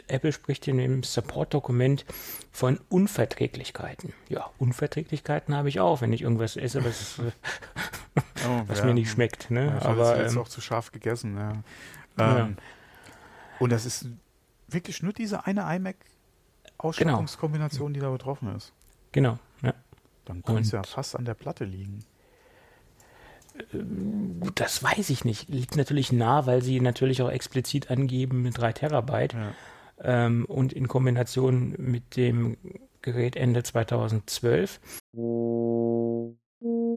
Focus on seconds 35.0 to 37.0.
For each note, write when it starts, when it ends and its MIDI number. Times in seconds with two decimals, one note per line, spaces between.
35.16 36.27 46
36.63 36.93 58